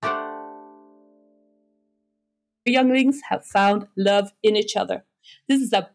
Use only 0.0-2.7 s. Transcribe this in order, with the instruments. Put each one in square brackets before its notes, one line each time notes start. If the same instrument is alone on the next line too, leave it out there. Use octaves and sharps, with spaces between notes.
[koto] A3 D4 G4 C5 D5 F#5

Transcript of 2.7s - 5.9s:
younglings have found love in each other. This is a